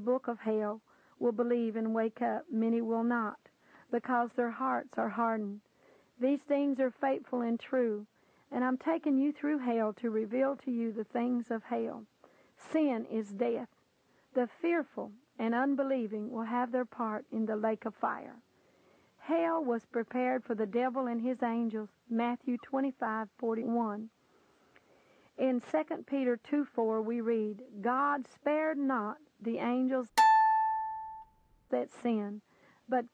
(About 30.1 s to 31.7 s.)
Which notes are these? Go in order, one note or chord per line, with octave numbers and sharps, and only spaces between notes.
A5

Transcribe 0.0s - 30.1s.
book of hell will believe and wake up, many will not, because their hearts are hardened. These things are faithful and true, and I'm taking you through hell to reveal to you the things of hell. Sin is death. The fearful and unbelieving will have their part in the lake of fire. Hell was prepared for the devil and his angels, Matthew 25:41. In 2 Peter 2:4 we read, God spared not the angels